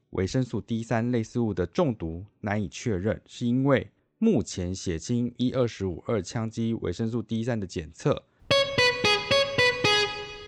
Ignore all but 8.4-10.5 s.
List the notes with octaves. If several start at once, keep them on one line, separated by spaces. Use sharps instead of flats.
C#5
B4
G#4
C#5
B4
G#4